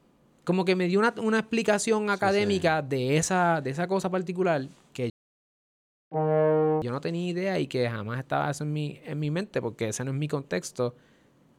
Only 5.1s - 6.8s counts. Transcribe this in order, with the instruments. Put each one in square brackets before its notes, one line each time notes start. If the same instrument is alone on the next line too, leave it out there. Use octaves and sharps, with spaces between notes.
[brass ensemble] D#3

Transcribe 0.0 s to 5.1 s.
Como que me dio una, una explicación académica De, esa, de esa cosa particular que